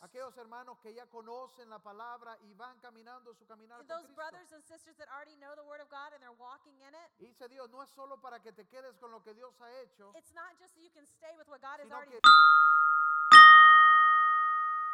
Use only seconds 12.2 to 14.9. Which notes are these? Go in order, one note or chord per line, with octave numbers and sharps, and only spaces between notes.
D#6 F6
D#6 A#6 G7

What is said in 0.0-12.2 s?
Aquellos hermanos que ya conocen la palabra y van caminando su caminar con Those brothers and sisters that already know the Word of God and they're walking in it. Y dice Dios, no es solo para que te quedes con lo que Dios ha hecho, It's not just so you can stay with what God has sino already que